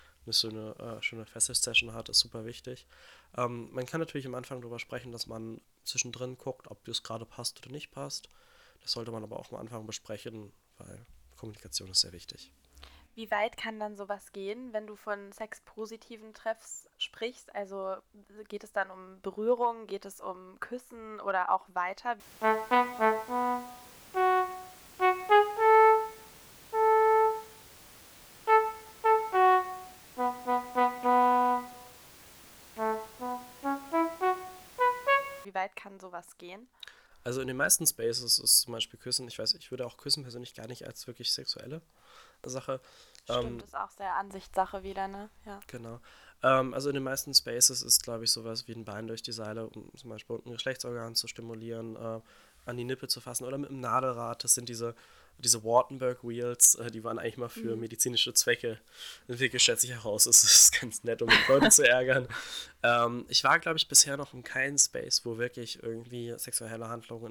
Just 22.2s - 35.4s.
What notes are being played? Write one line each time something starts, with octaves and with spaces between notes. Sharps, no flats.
A3
B3
A3
B3
F#4
F#4
G#4
A4
A4
A4
A4
F#4
B3
B3
B3
B3
A3
B3
C#4
E4
F#4
B4
C#5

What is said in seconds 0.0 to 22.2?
eine schöne, äh, schöne Festive-Session hat, ist super wichtig. Ähm, man kann natürlich am Anfang darüber sprechen, dass man zwischendrin guckt, ob das gerade passt oder nicht passt. Das sollte man aber auch am Anfang besprechen, weil Kommunikation ist sehr wichtig. Wie weit kann dann sowas gehen, wenn du von sexpositiven Treffs sprichst? Also geht es dann um Berührung, geht es um Küssen oder auch weiter?